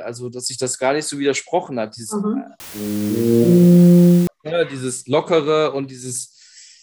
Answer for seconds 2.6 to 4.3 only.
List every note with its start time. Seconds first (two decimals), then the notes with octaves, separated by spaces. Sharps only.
2.75 G#2
3.10 A#2
3.45 F3